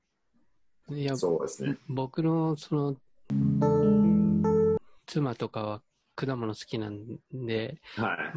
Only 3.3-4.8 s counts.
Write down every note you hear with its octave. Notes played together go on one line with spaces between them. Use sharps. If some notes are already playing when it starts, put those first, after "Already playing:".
Already playing: C#3 G#3
E2
D4 A4
G#3
E3
F#2
F#2 A4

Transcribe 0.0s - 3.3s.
いや、そうですね。僕のその